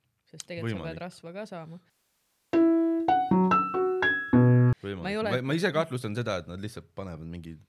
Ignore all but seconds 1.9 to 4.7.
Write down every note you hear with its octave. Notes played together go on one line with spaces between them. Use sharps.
E4
F#5
F#3
E6
F#4
G#6
B2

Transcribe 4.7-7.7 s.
Ma ole- ma, ma ise kahtlustan seda, et nad lihtsalt panevad mingi